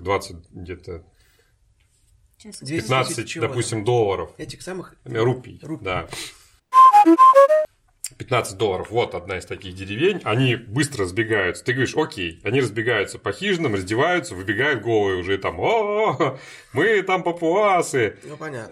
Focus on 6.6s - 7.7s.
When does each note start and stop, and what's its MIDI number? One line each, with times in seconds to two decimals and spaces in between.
6.74 6.91 84
6.92 7.02 80
7.06 7.14 64
7.18 7.33 84
7.35 7.45 73
7.49 7.60 75